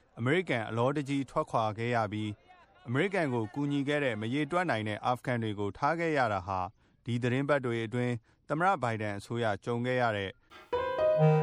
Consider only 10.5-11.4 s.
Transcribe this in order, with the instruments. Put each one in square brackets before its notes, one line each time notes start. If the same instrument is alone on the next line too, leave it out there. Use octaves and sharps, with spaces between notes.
[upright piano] B4
C5
D#5
[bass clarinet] D#3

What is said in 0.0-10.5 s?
အမေရိကန် အလောတကြီး ထွက်ခွာခဲ့ရပြီးအမေရိကန်ကိုကူညီခဲ့တဲ့မရေတွက်နိုင်တဲ့အာဖဂန်တွေကိုထားခဲ့ရတာဟာဒီသတင်းပတ်တွေအတွင်းသမ္မတဘိုင်ဒန်အစိုးရကြုံခဲ့ရတဲ့